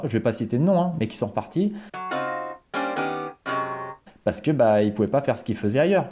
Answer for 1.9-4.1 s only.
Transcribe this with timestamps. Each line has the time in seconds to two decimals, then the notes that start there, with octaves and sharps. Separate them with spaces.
1.94 F#3
2.11 C#3 C4 D#4 F4 F#4
2.74 G3 A#3 C#4 D4 C5
2.96 D#3 B3 C#4 G4
3.46 F#2 C3 F#3 G#3